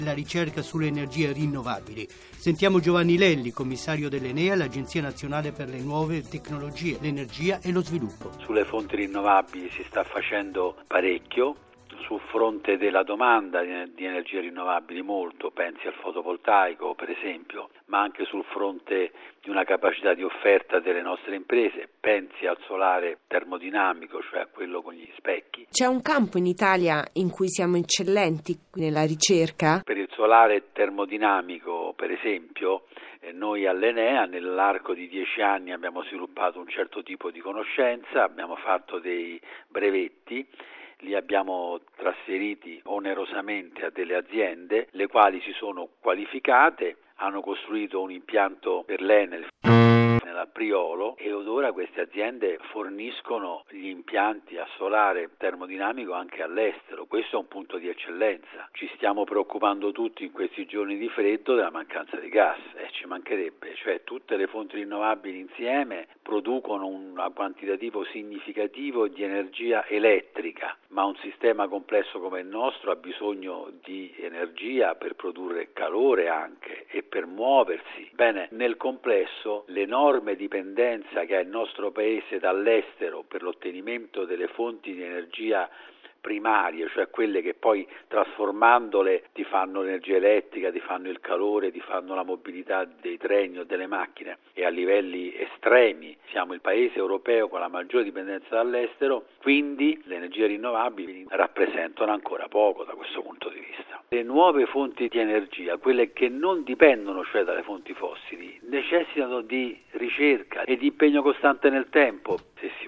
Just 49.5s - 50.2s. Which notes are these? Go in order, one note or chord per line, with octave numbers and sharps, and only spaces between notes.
A#2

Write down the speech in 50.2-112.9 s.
nella Priolo e ora queste aziende forniscono gli impianti a solare termodinamico anche all'estero. Questo è un punto di eccellenza. Ci stiamo preoccupando tutti in questi giorni di freddo della mancanza di gas e ci mancherebbe, cioè tutte le fonti rinnovabili insieme producono un quantitativo significativo di energia elettrica, ma un sistema complesso come il nostro ha bisogno di energia per produrre calore anche e per muoversi muoversi. Bene, nel complesso l'enorme dipendenza che ha il nostro Paese dall'estero per l'ottenimento delle fonti di energia primarie, cioè quelle che poi trasformandole ti fanno l'energia elettrica, ti fanno il calore, ti fanno la mobilità dei treni o delle macchine e a livelli estremi siamo il paese europeo con la maggiore dipendenza dall'estero, quindi le energie rinnovabili rappresentano ancora poco da questo punto di vista. Le nuove fonti di energia, quelle che non dipendono cioè dalle fonti fossili, necessitano di ricerca e di impegno costante nel tempo. Se si